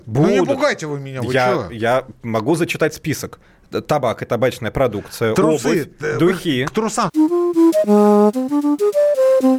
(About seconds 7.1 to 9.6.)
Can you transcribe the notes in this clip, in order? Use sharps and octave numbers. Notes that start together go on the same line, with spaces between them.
D#4
F4
E4
D#5
G#3
C4
D4
D4
G#4
D5
C5
C4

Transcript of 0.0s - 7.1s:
Ну не Будут. пугайте вы меня, вы я, чё? я могу зачитать список. Табак и табачная продукция, Трусы. обувь, э, духи, К трусам